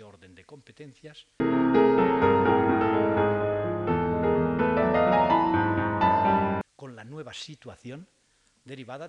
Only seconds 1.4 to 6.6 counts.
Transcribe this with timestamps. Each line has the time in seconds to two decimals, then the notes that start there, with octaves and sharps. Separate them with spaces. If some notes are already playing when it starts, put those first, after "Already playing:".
Already playing: C3 E3 A3 G#4 A#4
1.51 C3
1.74 A3 G#4 A#4
1.98 F#3 A4
2.22 G2 G#4 A#4
2.45 A2 G#4 A#4
2.69 A2
2.81 A4
2.93 G#3
3.16 G#2 G#4
3.40 G#3
3.64 F3
3.87 E2 A4
4.12 G#3
4.23 G#4 A#4
4.35 E2
4.59 A3 A4 B4
4.77 D5 E5
4.82 F#3
4.94 D#5 F5
5.06 F#3
5.12 G#5 A#5
5.30 E3 A5 B5
5.54 G#2
5.77 G#2
6.01 F#2 A5 B5
6.25 G3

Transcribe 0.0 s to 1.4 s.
orden de competencias